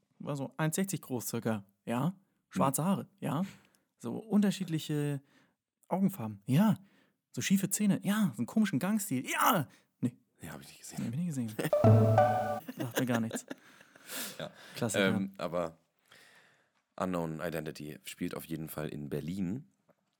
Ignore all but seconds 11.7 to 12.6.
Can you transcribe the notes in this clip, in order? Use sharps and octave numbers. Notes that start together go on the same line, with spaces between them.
D5
A2 A3 E5
D5 F#5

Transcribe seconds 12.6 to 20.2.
Sagt mir gar nichts. Ja. Klasse. Ähm, aber Unknown Identity spielt auf jeden Fall in Berlin.